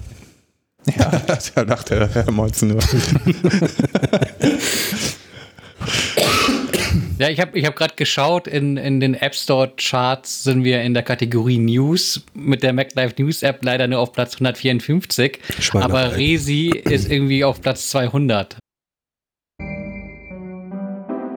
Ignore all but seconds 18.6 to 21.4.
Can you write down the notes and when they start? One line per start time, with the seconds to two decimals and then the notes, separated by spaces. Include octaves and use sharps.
19.59 G#1 D#2 G3 C7 D7
20.30 F#3
20.71 G3 B3
21.08 A3 B3 C4 D#4 E4 G4